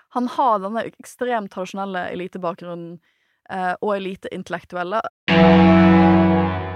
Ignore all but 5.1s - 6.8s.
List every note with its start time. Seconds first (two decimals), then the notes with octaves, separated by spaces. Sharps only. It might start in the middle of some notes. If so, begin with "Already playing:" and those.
5.30 F#2 E3